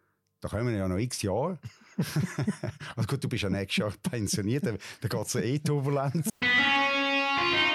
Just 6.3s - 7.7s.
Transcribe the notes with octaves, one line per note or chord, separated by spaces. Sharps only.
B3
C#4
F4
D#4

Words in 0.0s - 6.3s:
Da kommen wir ja noch x Jahre. also gut, du bist ja nächstes Jahr pensioniert, da, da geht es ja eh turbulent